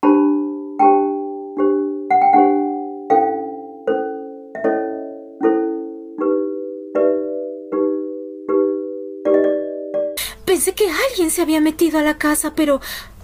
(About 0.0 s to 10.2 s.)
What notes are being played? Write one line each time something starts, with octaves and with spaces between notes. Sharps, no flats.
D4 G4 C5 A5 B5
D4 G4 C5 G5 A5
D4 G4 C5
F#5
G5
D4 G4 C5 F#5 G#5
C#4 E4 A4 C5 F5 G5
C#4 E4 A4 C5
E5
C#4 E4 A4 C5 C#5 D#5
C#4 E4 A4 C5
D#4 G4 B4
D#4 G4 B4 D5 E5
D#4 G4 B4
D#4 G4 B4
D#4 G4 B4 D5
D#5
D5
D5